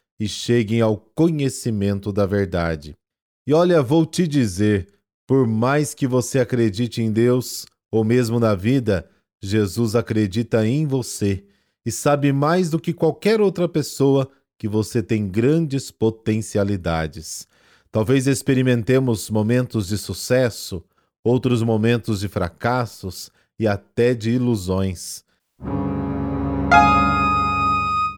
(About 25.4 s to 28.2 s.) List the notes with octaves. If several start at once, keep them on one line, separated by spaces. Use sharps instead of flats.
D2 G2 C#3
F5 G#5 D#6